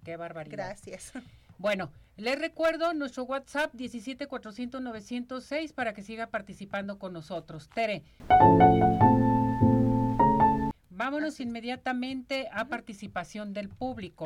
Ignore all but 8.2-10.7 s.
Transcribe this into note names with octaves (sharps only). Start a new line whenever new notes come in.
F#5
A2 F3 A3 C#4 A5
F#5
F#5
A#2 A3 C4 A5
A#2 A3 C4
C#3 A3 C#4 A#5
A5